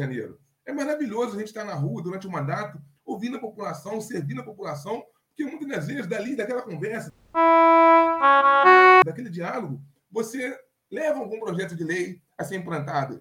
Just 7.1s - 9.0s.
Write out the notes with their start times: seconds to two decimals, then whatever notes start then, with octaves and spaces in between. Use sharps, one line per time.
7.36 E4
8.22 C#4
8.43 C#4
8.65 F#4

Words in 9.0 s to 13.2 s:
daquele diálogo, você leva algum projeto de lei a ser implantado